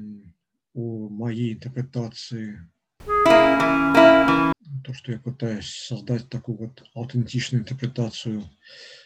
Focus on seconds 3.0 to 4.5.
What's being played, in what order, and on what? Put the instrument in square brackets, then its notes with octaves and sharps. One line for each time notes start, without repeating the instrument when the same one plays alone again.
[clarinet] G#4
[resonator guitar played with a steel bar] A#3 E4 [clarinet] G#4
[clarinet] C#4
[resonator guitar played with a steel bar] E3
A#3 E4
E3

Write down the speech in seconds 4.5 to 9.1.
то, что я пытаюсь создать такую вот аутентичную интерпретацию